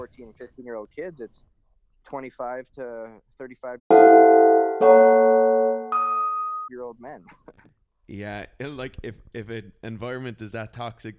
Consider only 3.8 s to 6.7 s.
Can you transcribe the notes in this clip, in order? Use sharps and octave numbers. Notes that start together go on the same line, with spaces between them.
E4 G4 A4 C5 F5 F#5
A#3 A4 C#5 F#5 A#5
D#6